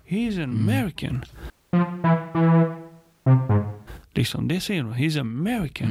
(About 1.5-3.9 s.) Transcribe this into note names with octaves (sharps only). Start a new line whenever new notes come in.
F3
E3
E3
C3
G#2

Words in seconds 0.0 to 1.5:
He's an Mm. American.